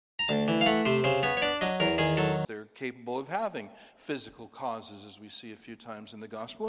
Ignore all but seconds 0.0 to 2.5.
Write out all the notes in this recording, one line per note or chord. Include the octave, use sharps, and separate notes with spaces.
A#5
D2 A5
E3
F5
A3 F#5
C3 C5
C#3 C5
B3 C#5
C#5
D4 D5
F#3 D#5
E2 A#4
D#3 G#4
F#3 A4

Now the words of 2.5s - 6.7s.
They're capable of having physical causes, as we see a few times in the gospel.